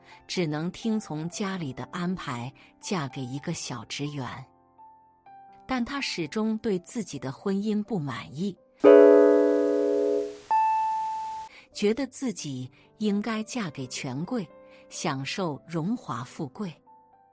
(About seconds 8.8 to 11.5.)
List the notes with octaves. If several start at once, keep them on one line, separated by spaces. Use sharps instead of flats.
D4 G#4 B4 C#5 E5
A5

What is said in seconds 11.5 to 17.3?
觉得自己应该嫁给权贵，享受荣华富贵。